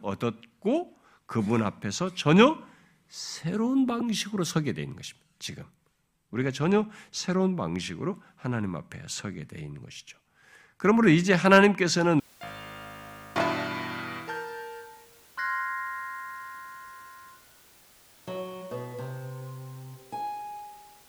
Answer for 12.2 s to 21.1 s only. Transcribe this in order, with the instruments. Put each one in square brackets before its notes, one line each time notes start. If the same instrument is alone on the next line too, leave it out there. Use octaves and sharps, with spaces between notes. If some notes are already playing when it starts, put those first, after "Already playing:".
[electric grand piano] G#1 F5
[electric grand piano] G2 B2 E3 [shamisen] D4 E4 F4
[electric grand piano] A#4 A5 G6
[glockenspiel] C6 F6 F#6 G#6 A#6 C7
[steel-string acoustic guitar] F#3
B2
C3
G#5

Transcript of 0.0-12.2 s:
얻었고 그분 앞에서 전혀 새로운 방식으로 서게 되는 것입니다. 지금 우리가 전혀 새로운 방식으로 하나님 앞에 서게 되어 있는 것이죠. 그러므로 이제 하나님께서는